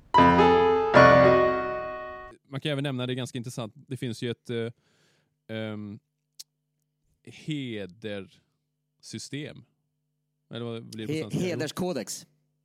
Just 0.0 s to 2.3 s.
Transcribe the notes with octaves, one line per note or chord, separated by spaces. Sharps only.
F2 B5
G#4 A4
C2 F2 D5 D#5 C#6 F#6
F#4 D#5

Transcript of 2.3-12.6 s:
man kan även nämna, det är ganska intressant, det finns ju ett eh, ehm, hedersystem. Eller vad blir det på He, hederskodex.